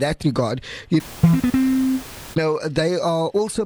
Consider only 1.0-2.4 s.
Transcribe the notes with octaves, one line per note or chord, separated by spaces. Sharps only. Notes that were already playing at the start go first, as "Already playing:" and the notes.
E3
C4
B3
C4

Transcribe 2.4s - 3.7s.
know, they are also